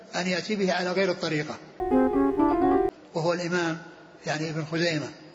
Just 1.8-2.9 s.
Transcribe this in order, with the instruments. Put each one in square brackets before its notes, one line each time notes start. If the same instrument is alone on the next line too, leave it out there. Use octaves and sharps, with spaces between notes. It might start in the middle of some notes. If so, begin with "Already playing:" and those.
Already playing: [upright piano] F4 F#4
[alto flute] C4 [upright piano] G#4
[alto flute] C#4 [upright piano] G4
[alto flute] D4 [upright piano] E4
[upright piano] F4
[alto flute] C#4 [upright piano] F#4
[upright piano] G4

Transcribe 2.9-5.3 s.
وهو الإمام يعني ابن خزيمة